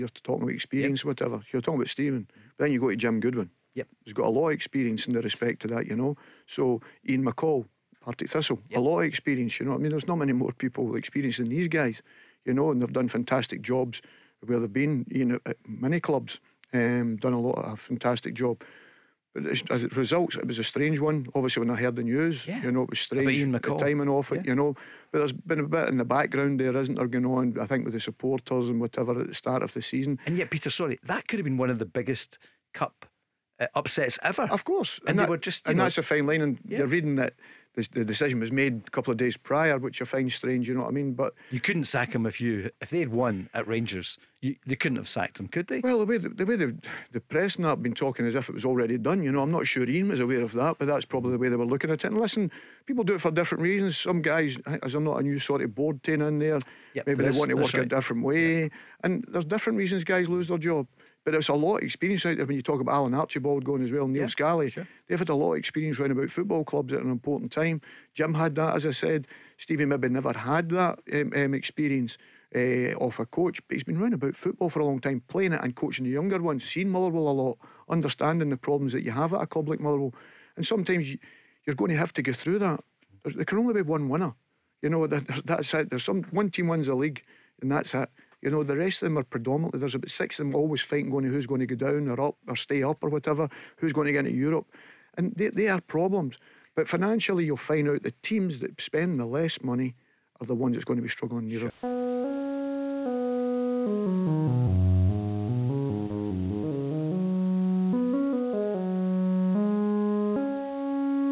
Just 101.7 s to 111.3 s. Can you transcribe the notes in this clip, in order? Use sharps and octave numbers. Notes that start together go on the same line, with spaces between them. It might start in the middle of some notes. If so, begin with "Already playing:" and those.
B3
C#4
B3
G#3
F#3
D#3
B2
F#2
G#2
B2
C#3
G#2
G#2
F#2
G#2
D#3
C#3
D#3
F#3
B3
C#4
B3
G#3
F#3
G#3
C#4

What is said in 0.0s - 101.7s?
You're talking about experience, yep. whatever. You're talking about Stephen, but then you go to Jim Goodwin. Yep, he's got a lot of experience in the respect to that, you know. So Ian McCall, Partick Thistle, yep. a lot of experience. You know, I mean, there's not many more people with experience than these guys. You know, and they've done fantastic jobs where they've been, you know, at many clubs um, done a lot of a fantastic job. But as results, it was a strange one. Obviously, when I heard the news, yeah. you know, it was strange. Ian McCall. The timing off it, yeah. you know. But there's been a bit in the background there, isn't there, going on, I think, with the supporters and whatever at the start of the season. And yet, Peter, sorry, that could have been one of the biggest cup uh, upsets ever. Of course. And, and that, they were just. And know, that's a fine line. And yeah. you're reading that the, the decision was made a couple of days prior, which I find strange. You know what I mean? But you couldn't sack him if you if they had won at Rangers. You, they couldn't have sacked him, could they? Well, the way the, the way the, the press and that have been talking as if it was already done. You know, I'm not sure Ian was aware of that, but that's probably the way they were looking at it. And listen, people do it for different reasons. Some guys, as I'm not a new sort of board team in there, yep, maybe they want to work right. a different way, and there's different reasons guys lose their job. But it's a lot of experience out there when you talk about Alan Archibald going as well, Neil yeah, Scally. Sure. They've had a lot of experience round about football clubs at an important time. Jim had that, as I said. Stevie maybe never had that um, um, experience uh, of a coach, but he's been round about football for a long time, playing it and coaching the younger ones, seen Motherwell a lot, understanding the problems that you have at a club like Motherwell. And sometimes you, are going to have to go through that. There can only be one winner. You know, that's it. There's some one team wins the league, and that's it. You know, the rest of them are predominantly, there's about six of them always fighting going to who's going to go down or up or stay up or whatever, who's going to get into Europe. And they, they are problems. But financially, you'll find out the teams that spend the less money are the ones that's going to be struggling nearer sure.